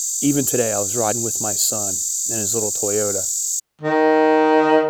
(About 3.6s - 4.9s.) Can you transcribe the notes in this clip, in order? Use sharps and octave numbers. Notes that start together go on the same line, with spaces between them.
D#3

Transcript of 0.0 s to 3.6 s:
even today, I was riding with my son in his little Toyota,